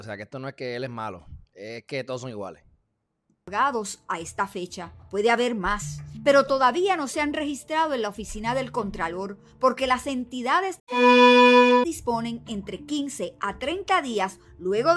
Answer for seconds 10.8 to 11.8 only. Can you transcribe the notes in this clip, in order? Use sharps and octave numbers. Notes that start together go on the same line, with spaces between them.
B3 B4